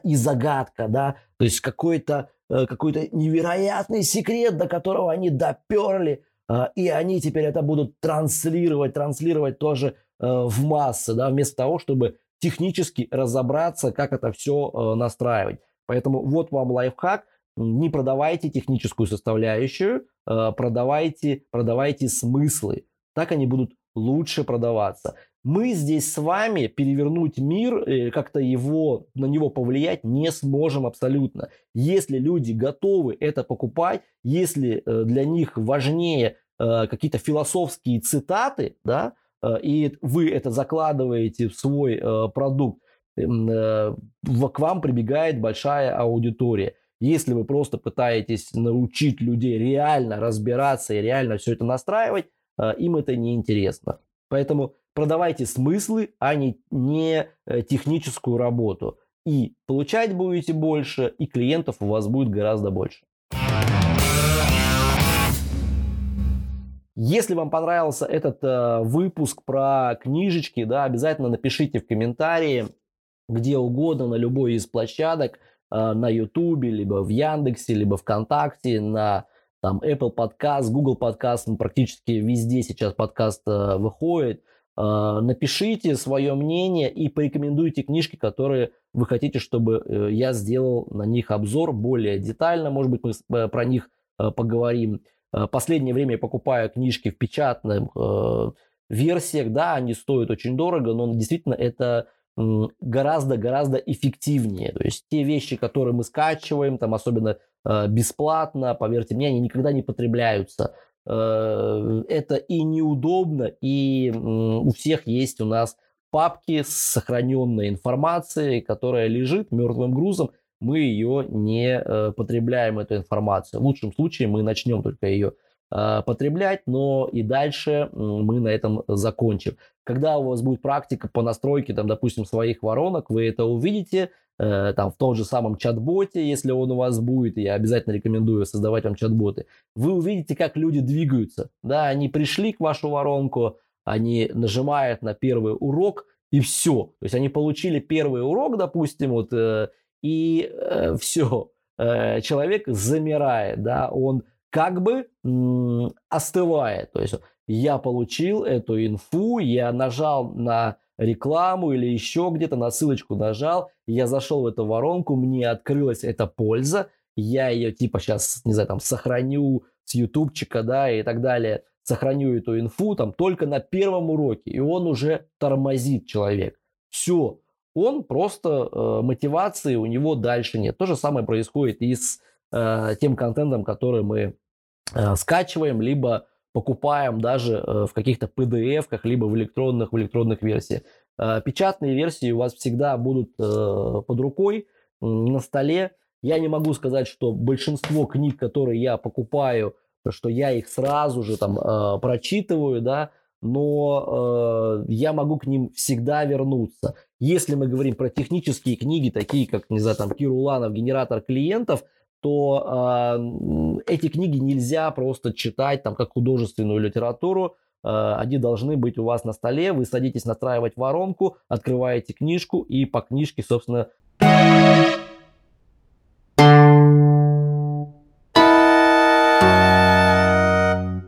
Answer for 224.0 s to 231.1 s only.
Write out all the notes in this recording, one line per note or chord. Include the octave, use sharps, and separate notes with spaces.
D#3 G#3 E4 C#5 D#5 F#5
D3 C6
E4 A#4 D#5 F#5 A5 B5
F#2